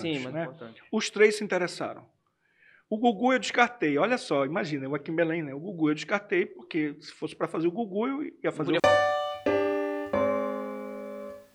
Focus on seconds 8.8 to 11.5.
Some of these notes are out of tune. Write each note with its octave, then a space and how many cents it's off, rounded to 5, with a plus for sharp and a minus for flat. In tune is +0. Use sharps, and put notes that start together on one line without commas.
D5 +0 F#5 +10
D4 +0 G4 +30
G#3 +0 C4 +0 D5 -45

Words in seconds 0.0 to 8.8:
Sim, mais né? importante. Os três se interessaram. O Gugu eu descartei. Olha só, imagina, eu aqui em Belém, né? O Gugu eu descartei, porque se fosse para fazer o Gugu, eu ia fazer o